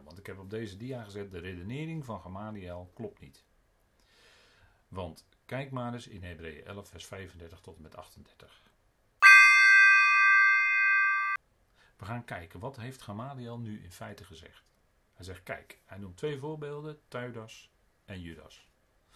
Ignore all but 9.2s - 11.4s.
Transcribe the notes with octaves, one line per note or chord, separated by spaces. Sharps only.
D6 G6 B6 C7 D#7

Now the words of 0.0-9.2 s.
Want ik heb op deze dia gezet, de redenering van Gamaliel klopt niet. Want kijk maar eens in Hebreeën 11, vers 35 tot en met 38.